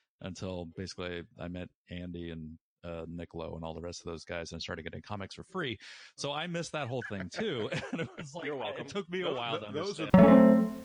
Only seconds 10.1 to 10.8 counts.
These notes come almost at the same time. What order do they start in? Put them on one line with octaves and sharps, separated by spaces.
F#3 A3 C#4 C4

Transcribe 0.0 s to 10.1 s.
until basically I met Andy and uh, Nick Lowe and all the rest of those guys and started getting comics for free. So I missed that whole thing too. and it was like, You're welcome. It took me a while to those understand.